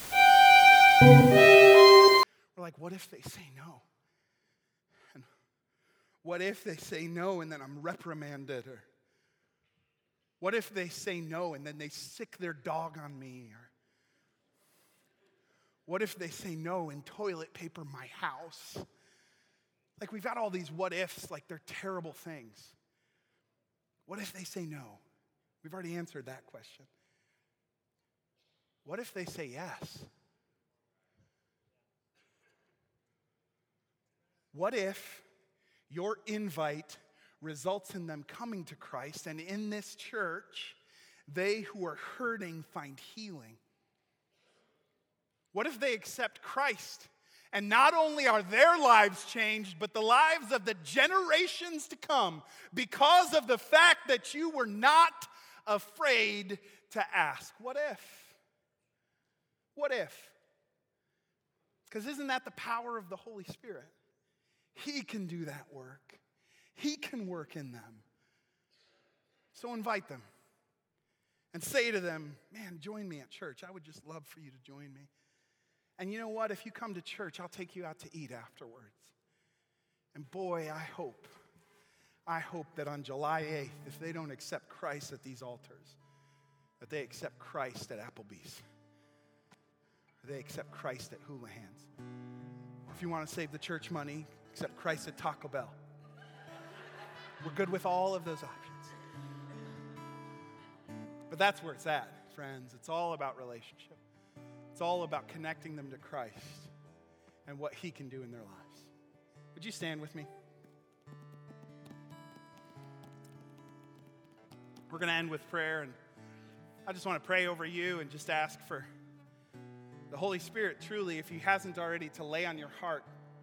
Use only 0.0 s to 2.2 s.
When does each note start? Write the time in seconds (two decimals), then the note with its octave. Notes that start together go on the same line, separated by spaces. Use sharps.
0.13 F#5 G5
1.01 C#3 B3 B4
1.31 G4 D#5 E5
1.76 C6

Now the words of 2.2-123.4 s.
we're like, what if they say no? And what if they say no and then I'm reprimanded? Or what if they say no and then they sick their dog on me? Or what if they say no and toilet paper my house? Like we've got all these what ifs, like they're terrible things. What if they say no? We've already answered that question. What if they say yes? What if your invite results in them coming to Christ and in this church, they who are hurting find healing? What if they accept Christ? And not only are their lives changed, but the lives of the generations to come because of the fact that you were not afraid to ask. What if? What if? Because isn't that the power of the Holy Spirit? He can do that work, He can work in them. So invite them and say to them, Man, join me at church. I would just love for you to join me. And you know what? If you come to church, I'll take you out to eat afterwards. And boy, I hope, I hope that on July 8th, if they don't accept Christ at these altars, that they accept Christ at Applebee's. They accept Christ at Houlihan's. If you want to save the church money, accept Christ at Taco Bell. We're good with all of those options. But that's where it's at, friends. It's all about relationship. It's all about connecting them to Christ and what He can do in their lives. Would you stand with me? We're going to end with prayer, and I just want to pray over you and just ask for the Holy Spirit, truly, if He hasn't already, to lay on your heart